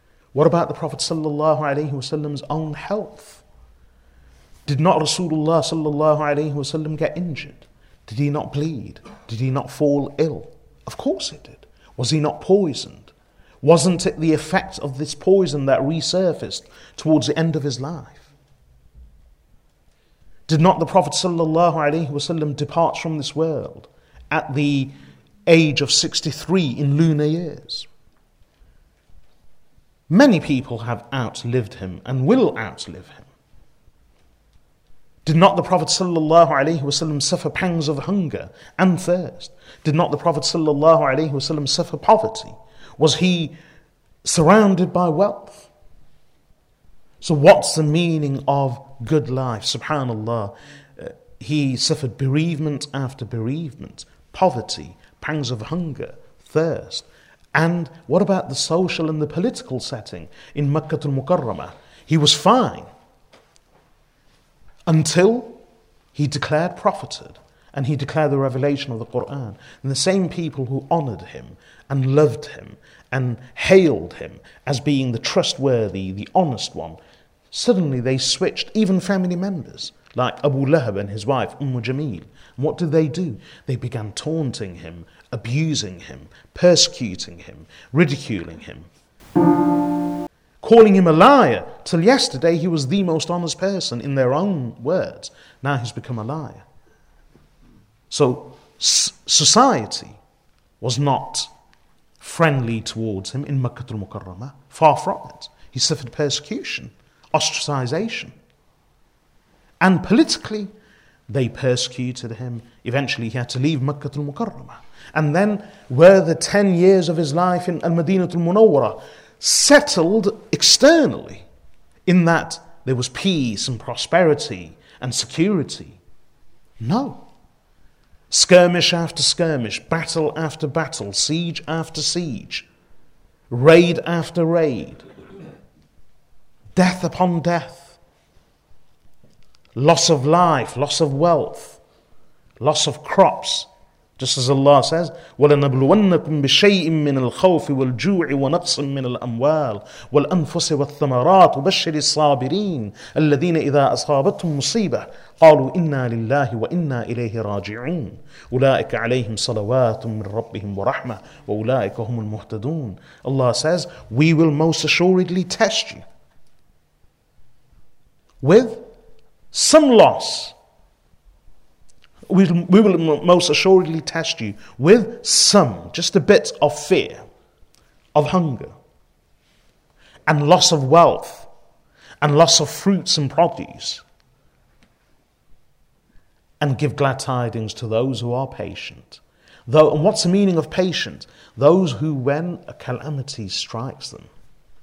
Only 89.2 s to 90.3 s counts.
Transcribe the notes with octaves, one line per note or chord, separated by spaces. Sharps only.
F3 D4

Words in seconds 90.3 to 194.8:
calling him a liar. Till yesterday, he was the most honest person in their own words. Now he's become a liar. So, society was not friendly towards him in Makkah al Mukarramah. Far from it. He suffered persecution, ostracization. And politically, they persecuted him. Eventually, he had to leave Makkah al Mukarramah. And then, were the 10 years of his life in Al Madinah al Munawwarah settled externally in that there was peace and prosperity and security? No. Skirmish after skirmish, battle after battle, siege after siege, raid after raid, death upon death, loss of life, loss of wealth, loss of crops, just as Allah says, وَلَنَبْلُوَنَّكُمْ بِشَيْءٍ مِّنَ الْخَوْفِ وَالْجُوعِ وَنَقْصٍ مِّنَ الْأَمْوَالِ وَالْأَنفُسِ وَالثَّمَرَاتِ وَبَشِّرِ الصَّابِرِينَ الَّذِينَ إِذَا أَصَابَتْهُم مُّصِيبَةٌ قالوا إنا لله وإنا إليه راجعون أولئك عليهم صلوات من ربهم ورحمة وأولئك هم المهتدون Allah says we will most assuredly test you with some loss. We, will most assuredly test you with some, just a bit of fear, of hunger, and loss of wealth, and loss of fruits and produce. And give glad tidings to those who are patient. Though, and what's the meaning of patient? Those who, when a calamity strikes them,